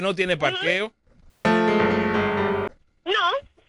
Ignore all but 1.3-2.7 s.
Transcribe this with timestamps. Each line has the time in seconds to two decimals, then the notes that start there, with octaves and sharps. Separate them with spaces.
1.45 F3 A3
1.68 G#3
1.79 F#1
1.91 A3
2.14 G1 G#3
2.37 G3
2.50 G3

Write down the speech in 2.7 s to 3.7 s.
No,